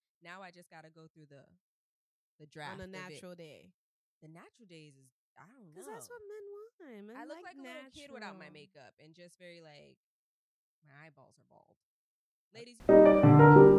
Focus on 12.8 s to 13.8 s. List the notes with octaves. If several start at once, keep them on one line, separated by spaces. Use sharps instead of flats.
G3 D#4
D5
D3
A#4
G3